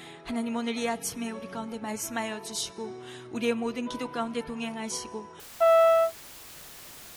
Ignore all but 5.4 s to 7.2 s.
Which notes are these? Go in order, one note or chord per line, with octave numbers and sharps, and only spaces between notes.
E5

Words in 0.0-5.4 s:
하나님 오늘 이 아침에 우리 가운데 말씀하여 주시고 우리의 모든 기도 가운데 동행하시고